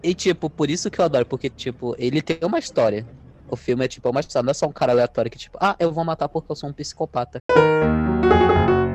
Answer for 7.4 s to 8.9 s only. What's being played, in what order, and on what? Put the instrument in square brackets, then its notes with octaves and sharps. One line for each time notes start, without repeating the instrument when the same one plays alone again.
[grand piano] B4
D#3 A#4
D#2
F#3
F#4
F2 G#4
F#4
G#4
F#1
F#4